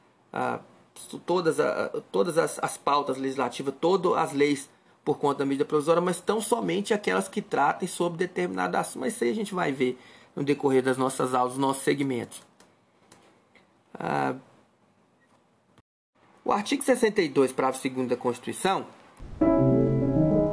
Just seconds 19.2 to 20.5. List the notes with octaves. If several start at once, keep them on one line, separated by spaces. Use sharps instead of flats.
C#4 E4
C3
A3
C3
C#4
D#3
G#3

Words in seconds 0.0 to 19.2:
a, todas, a, todas as, as pautas legislativas, todas as leis por conta da medida provisória, mas tão somente aquelas que tratem sobre determinado assunto. Mas isso aí a gente vai ver no decorrer das nossas aulas, dos nossos segmentos. Ah, o artigo 62, parágrafo 2 da Constituição,